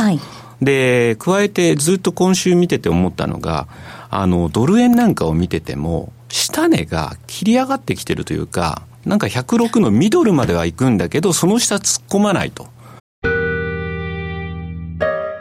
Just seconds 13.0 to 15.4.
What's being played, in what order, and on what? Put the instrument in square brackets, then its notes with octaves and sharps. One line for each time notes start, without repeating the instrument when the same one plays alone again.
[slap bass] E2 G2 B2 [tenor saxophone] G4 [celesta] A#4 F#6
[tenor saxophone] G3 [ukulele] C#5 D#5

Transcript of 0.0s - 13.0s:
はい。で、加えてずっと今週見てて思ったのが、あの、ドル円なんかを見てても、下値が切り上がってきてるというか、なんか106のミドルまでは行くんだけど、その下突っ込まないと。